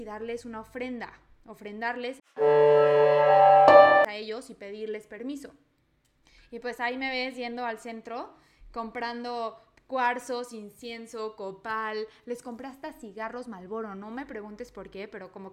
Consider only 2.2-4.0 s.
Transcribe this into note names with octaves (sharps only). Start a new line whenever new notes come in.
D3 A4 C#5 A5 B5
G5
D5